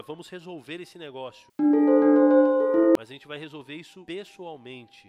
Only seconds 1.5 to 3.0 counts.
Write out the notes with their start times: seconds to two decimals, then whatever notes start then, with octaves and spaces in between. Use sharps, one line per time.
1.59 D4
1.73 A4
1.88 C5
2.02 D4
2.16 C5
2.31 C5
2.45 C5
2.60 A4
2.74 E4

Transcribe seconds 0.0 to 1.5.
vamos resolver esse negócio,